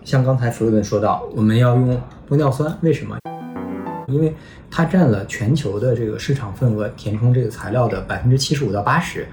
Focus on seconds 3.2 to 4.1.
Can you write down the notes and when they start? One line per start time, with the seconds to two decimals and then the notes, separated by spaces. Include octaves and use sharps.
3.25 E3 G5
3.41 B3
3.56 F#2
3.71 G3
3.86 E3 A5